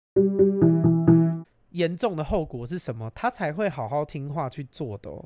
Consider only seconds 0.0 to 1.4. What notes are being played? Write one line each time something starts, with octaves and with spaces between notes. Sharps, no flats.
G3
G3
E3
E3
E3